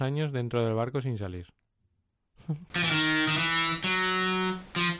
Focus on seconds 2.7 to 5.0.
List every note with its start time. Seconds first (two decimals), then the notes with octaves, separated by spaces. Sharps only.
2.76 F3
2.84 E3
2.91 D#3
3.28 D#3
3.38 E3
3.84 F#3
4.76 F3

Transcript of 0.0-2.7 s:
años dentro del barco sin salir.